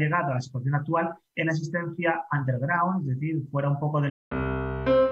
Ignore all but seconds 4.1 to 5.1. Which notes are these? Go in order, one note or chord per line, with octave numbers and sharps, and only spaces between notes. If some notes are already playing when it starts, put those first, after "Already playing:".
C2
C4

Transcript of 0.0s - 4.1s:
llegado a la situación actual en la existencia underground, es decir, fuera un poco de